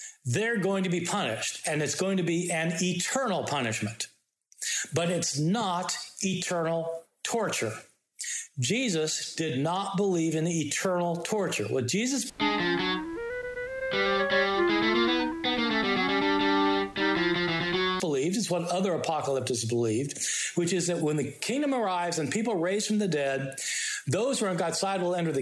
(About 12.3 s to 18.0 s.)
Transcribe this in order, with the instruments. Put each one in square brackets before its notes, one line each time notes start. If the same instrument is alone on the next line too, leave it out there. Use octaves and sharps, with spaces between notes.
[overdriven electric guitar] G#3 [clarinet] D4
[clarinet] D4
[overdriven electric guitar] F3
[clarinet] C#4
[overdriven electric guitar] F#3 [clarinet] D4
[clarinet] D#4
E4
A#4
B4
B4
B4
C5
C5
[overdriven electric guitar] G3 [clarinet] B4
[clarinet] C5
C#5
[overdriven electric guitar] G3 [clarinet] C#5
[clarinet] F4
[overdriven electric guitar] G#3 [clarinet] E4
[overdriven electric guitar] A3
[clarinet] F4
[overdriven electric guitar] A#3
[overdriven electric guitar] B3 [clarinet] E4
[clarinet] D#4
E4
[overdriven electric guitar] B3 [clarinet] D#4
[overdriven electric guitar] A#3 [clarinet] D#4
[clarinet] D4
[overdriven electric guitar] A3 [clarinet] C#4
[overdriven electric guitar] G3 [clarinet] B3
[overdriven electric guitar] F#3
[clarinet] C#4
[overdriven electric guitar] G3
[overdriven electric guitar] G3 [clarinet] D4
[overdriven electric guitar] G3
[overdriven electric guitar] G3 [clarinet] D#4
[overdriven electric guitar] F3 [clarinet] E4
[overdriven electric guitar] F3 [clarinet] F4
[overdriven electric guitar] E3 [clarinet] E4
[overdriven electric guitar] F3 [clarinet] F4
[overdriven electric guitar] F#3 [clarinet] F#4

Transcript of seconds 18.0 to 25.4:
believed is what other apocalyptists believed, which is that when the kingdom arrives and people raised from the dead, those who are on God's side will enter the